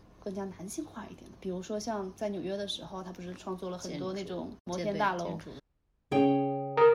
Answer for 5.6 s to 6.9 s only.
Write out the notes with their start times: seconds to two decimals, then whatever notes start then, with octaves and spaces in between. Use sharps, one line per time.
6.11 C#3 C#4 G#4 C#5 G5
6.77 A#4 A#5 D#6